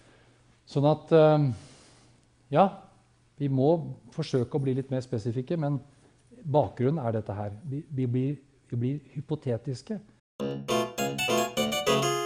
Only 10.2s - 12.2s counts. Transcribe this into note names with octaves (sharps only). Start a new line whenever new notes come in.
C#2
B2 A3 F4
C#2 F5 G#5
F#5 A5
B2 A3 F4
F5 G#5
D2 D5 F#5
D5 F#5
C#3 F#3 A3 G#4 B4
F4 G#4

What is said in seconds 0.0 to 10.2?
Sånn at eh, Ja, vi må forsøke å bli litt mer spesifikke, men bakgrunnen er dette her. Vi, vi, blir, vi blir hypotetiske